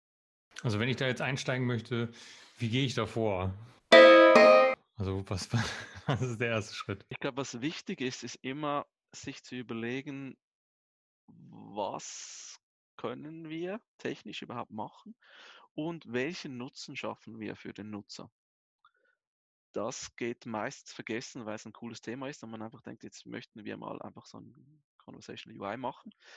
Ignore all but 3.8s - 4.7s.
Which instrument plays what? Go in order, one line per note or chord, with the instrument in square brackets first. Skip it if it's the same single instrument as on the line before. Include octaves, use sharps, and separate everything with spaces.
[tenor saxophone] E4 [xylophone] C5 E5 [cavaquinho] D#5
[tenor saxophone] C4 [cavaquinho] D#5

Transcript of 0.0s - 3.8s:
Also wenn ich da jetzt einsteigen möchte, wie gehe ich da vor?